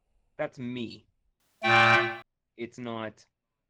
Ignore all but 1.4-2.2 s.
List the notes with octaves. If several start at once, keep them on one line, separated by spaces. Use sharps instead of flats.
A#2 A3 G5